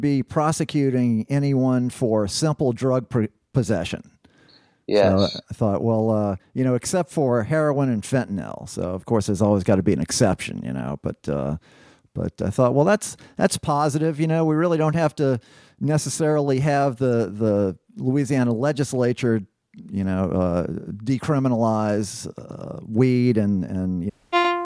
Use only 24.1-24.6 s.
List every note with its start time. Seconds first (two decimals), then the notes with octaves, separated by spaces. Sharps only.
24.33 F4